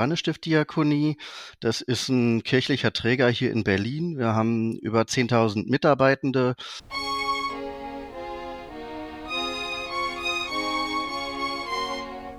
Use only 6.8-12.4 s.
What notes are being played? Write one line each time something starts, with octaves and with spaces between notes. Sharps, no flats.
C#4 G#4 C#6
A#3 C#4 G#4
C4 F4 G#4
A#3 D#4 F#4
C4 F4 G#4 D#6
C4 F4 G#4 C#6
D#6
C4 D#4 G#4 C#6
C#4 F4 G#4 C#6
C#6
A#3 C#4 F#4 C6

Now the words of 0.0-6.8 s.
Johannesstift Diakonie. Das ist ein kirchlicher Träger hier in Berlin. Wir haben über 10.000 Mitarbeitende